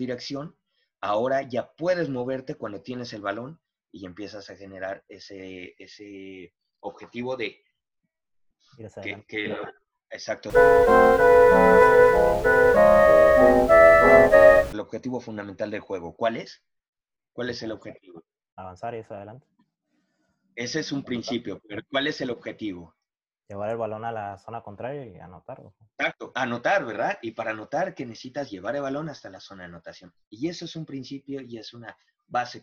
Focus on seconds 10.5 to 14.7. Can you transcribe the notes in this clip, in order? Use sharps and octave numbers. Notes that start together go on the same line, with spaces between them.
C#3 A4 B4
F#3 A3 C4 A#4 C5
C#3 A4 B4
F#3 A3 C4
C3
F3 G#3
C3 A4 B4
F3 G#3 C#5 D#5
E2
B2 G#3 C4
E2 D5 E5
B2 G#3 C4
F#2 C#5 D#5